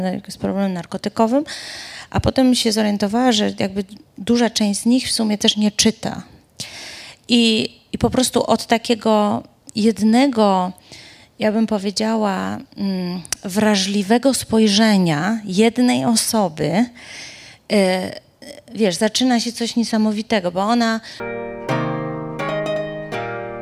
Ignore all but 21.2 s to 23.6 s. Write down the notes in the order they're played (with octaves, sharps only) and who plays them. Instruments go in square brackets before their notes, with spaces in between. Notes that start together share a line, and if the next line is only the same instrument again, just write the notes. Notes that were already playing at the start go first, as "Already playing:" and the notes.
Already playing: [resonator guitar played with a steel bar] A#2 G3 A#3 A#4
C3 D#3 A#3 C5
D#3 G#3 C#5
D#5
D#5
D#5
A#2 G3 A#3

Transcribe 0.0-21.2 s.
z problemem narkotykowym, a potem się zorientowała, że jakby duża część z nich w sumie też nie czyta. I, I po prostu od takiego jednego, ja bym powiedziała, mm, wrażliwego spojrzenia jednej osoby, y, wiesz, zaczyna się coś niesamowitego, bo ona